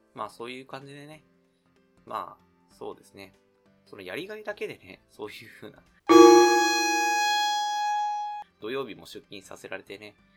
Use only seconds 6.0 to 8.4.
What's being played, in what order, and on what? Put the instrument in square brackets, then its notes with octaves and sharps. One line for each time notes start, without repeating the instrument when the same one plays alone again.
[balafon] E4 F4 A#4 [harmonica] G#5